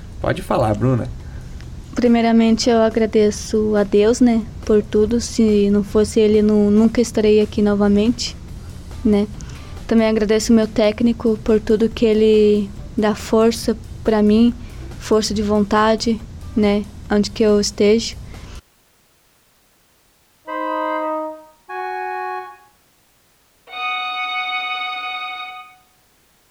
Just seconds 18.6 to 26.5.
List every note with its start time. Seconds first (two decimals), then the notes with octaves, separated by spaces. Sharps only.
20.48 D#4 C5 B5
21.69 F#4 G#5
23.70 F#5 D#6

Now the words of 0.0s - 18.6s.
Pode falar, Bruna. Primeiramente eu agradeço a Deus, né, por tudo. Se não fosse ele, não, nunca estarei aqui novamente, né? Também agradeço o meu técnico por tudo que ele dá força para mim, força de vontade, né, onde que eu esteja.